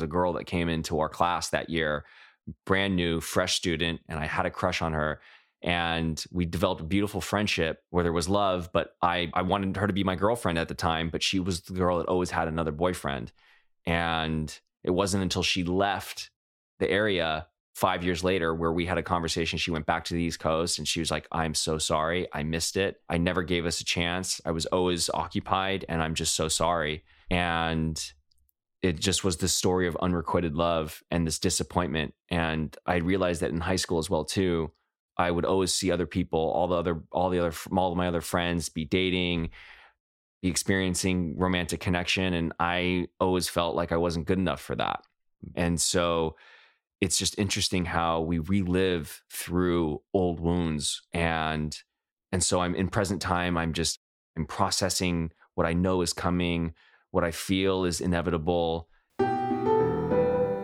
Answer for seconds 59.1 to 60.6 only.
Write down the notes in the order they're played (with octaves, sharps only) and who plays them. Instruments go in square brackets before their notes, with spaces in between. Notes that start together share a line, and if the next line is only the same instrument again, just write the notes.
[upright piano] B2 G4
B2
A4
E1
G3 B4
B4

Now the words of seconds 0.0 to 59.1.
a girl that came into our class that year brand new, fresh student, and I had a crush on her. And we developed a beautiful friendship where there was love, but I, I wanted her to be my girlfriend at the time, but she was the girl that always had another boyfriend. And it wasn't until she left the area five years later where we had a conversation. She went back to the East Coast and she was like, I'm so sorry. I missed it. I never gave us a chance. I was always occupied and I'm just so sorry. And it just was the story of unrequited love and this disappointment. And I realized that in high school as well, too. I would always see other people, all the other, all the other, all of my other friends be dating, be experiencing romantic connection. And I always felt like I wasn't good enough for that. And so it's just interesting how we relive through old wounds. And, and so I'm in present time, I'm just, I'm processing what I know is coming, what I feel is inevitable.